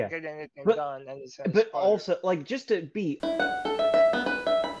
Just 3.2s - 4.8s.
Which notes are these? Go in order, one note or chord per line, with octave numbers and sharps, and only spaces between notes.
E4
F#5
A4
E5
E5
B3
B4
E5
B5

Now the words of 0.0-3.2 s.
Yeah. get anything But- done, and it's But sputter. also, like, just to be